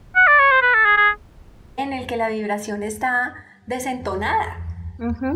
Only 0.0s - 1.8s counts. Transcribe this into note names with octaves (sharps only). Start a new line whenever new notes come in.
F#5
D5
C#5
C5
B4
A4
G#4
G#4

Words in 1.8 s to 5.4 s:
en el que la vibración está desentonada.